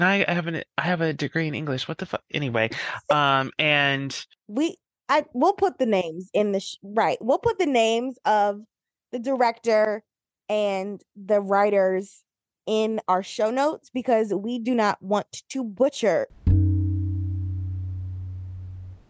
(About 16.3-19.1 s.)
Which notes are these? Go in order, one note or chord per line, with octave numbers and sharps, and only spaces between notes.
F#2 D#4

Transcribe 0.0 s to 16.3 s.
i have an i have a degree in english what the fuck anyway um and we I we'll put the names in the sh- right. We'll put the names of the director and the writers in our show notes because we do not want to butcher